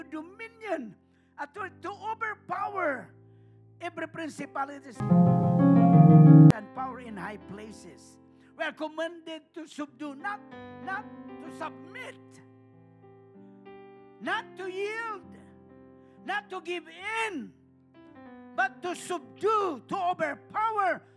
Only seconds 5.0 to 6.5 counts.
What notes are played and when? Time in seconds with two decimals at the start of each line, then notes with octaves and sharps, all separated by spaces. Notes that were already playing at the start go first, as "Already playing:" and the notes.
Already playing: C3 G#3
5.09 F3
5.26 C3
5.43 C3
5.59 C#4
5.76 A#3
5.92 D#3
6.09 D#3
6.26 C#4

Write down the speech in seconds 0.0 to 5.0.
dominion to overpower every principalities